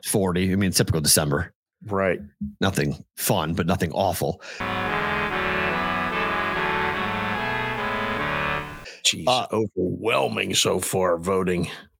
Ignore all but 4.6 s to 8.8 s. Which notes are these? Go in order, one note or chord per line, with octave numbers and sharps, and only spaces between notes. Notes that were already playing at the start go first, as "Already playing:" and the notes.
Already playing: G#2 F#3 B3
E2 D3 G#3
E2 D3 F#3 A3
F#2 E3 B3 B4
F#2 E3 G#3 A3 A4
E2 D3 F#3 A3 G#4
G#2 F#3 A3 F#4
B2 A3 G#4
A2 G#3 B3
D2 D3 F#3 A3